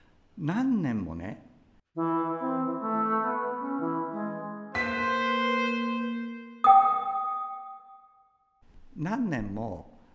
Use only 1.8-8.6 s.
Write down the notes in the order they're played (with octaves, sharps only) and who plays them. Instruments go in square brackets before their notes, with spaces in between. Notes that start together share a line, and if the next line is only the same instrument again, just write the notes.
[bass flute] E3
C4
E3
A3
B3
C#4
E3
G#3
[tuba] A#3 [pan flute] B4 [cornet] C5 [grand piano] B6
[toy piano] G5 D#6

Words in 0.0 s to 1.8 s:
何年もね